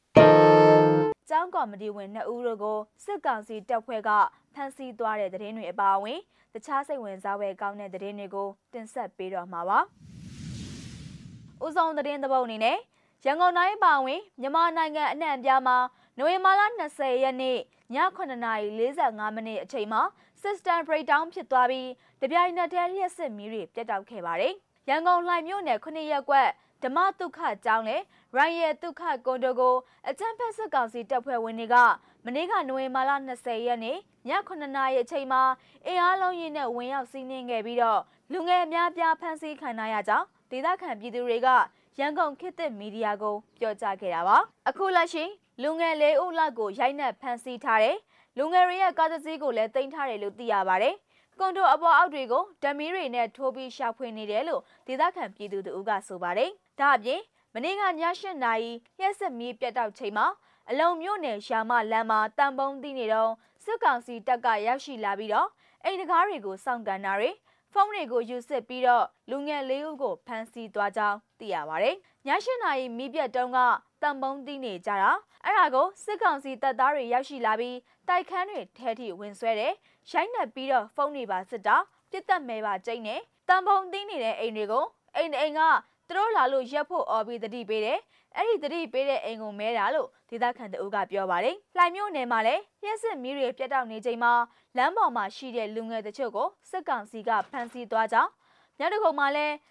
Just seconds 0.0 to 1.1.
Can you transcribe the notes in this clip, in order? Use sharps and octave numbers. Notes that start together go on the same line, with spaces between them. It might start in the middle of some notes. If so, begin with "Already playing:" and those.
D#3 F3 A4 D#5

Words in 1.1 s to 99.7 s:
ကျောင်းကော်မတီဝင်2ဦးတို့ကိုစစ်ကောင်စီတပ်ဖွဲ့က ဖမ်းဆီးသွားတဲ့တဲ့တွေအပါအဝင်တခြားစိတ်ဝင်စားပွဲကောင်းတဲ့တဲ့တွေကိုတင်ဆက်ပေးတော့မှာပါ။ဦးဆောင်တဲ့တဲ့ပုတ်အနေနဲ့ရန်ကုန်တိုင်းပါဝင်မြန်မာနိုင်ငံအနှံ့အပြားမှာ နိုဝင်ဘာလ20ရက်နေ့ည 9:45မိနစ်အချိန်မှာ system breakdown ဖြစ်သွားပြီး တပြိုင်နက်တည်းလျှက်စစ်မီးတွေပြတ်တောက်ခဲ့ပါတယ်။ ရန်ကုန်လှိုင်မြို့နယ်9ရက်ကွက် ဓမ္မဒုက္ခကျောင်းနဲ့ရိုင်ရဲဒုက္ခကွန်ဒိုကိုအကြံဖက်စစ်ကောင်စီတပ်ဖွဲ့ဝင်တွေက မနေ့ကနိုဝင်ဘာလ20ရက်နေ့ည 9နာရီအချိန်မှာ အင်အားလုံးရင်းနဲ့ဝင်ရောက်စီးနင်းခဲ့ပြီးတော့လူငယ်အများပြားဖမ်းဆီးခံရကြောင်းဒေသခံပြည်သူတွေကရန်ကုန်ခေတ်သစ်မီဒီယာကိုပြောကြားခဲ့တာပါအခုလက်ရှိလူငယ်လေးဦးလောက်ကိုရိုက်နှက်ဖမ်းဆီးထားတယ်လူငယ်တွေရဲ့ကားတစ်စီးကိုလည်းတင်ထားတယ်လို့သိရပါတယ်ကွန်ဒိုအပေါ်အောက်တွေကိုဓမီတွေနဲ့ထိုးပြီးရှာဖွေနေတယ်လို့ဒေသခံပြည်သူတို့ကဆိုပါတယ်။ ဒါအပြင်မနေ့ကည၈နာရီရက်စက်မီးပြတ်တောက်ချိန်မှာအလုံမြို့နယ်ရှာမလမ်းမှာတန်ပုံးတီးနေတော့စစ်ကောင်စီတပ်ကရောက်ရှိလာပြီးတော့အိမ်တကားတွေကိုစောင့်ကန်တာတွေဖုန်းတွေကိုယူစစ်ပြီးတော့လူငယ်လေးဦးကိုဖမ်းဆီးသွားကြောင်းသိရပါတယ်။ည၈နာရီမီးပြတ်တုန်းကတန်ပုံးတီးနေကြတာအဲ့ဒါကိုစစ်ကောင်စီတပ်သားတွေရောက်ရှိလာပြီးတိုက်ခန်းတွေထဲထိဝင်ဆွဲတယ်။ရိုက်နှက်ပြီးတော့ဖုန်းတွေပါစစ်တာပြစ်တက်မဲပါကျိန်းတယ်။တန်ပုံးတီးနေတဲ့အိမ်တွေကိုအိမ်အိမ်ကသူတို့လာလို့ရက်ဖို့အော်ပြီးတတိပေးတယ်။အဲ့ဒီတတိပေးတဲ့အိမ်ကိုမဲတာလို့ဒေသခံတအုပ်ကပြောပါတယ်။လှိုင်မြို့နယ်မှာလည်းရက်စစ်မီးတွေပြတ်တောက်နေချိန်မှာလမ်းပေါ်မှာရှိတဲ့လူငယ်တချို့ကိုစစ်ကောင်စီကဖမ်းဆီးသွားကြောင်းညတကုံမှာလည်း